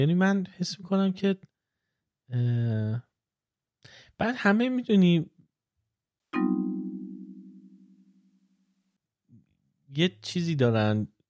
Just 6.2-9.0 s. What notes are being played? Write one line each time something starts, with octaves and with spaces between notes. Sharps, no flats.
F#3 G3 B3 C4 D#4 F4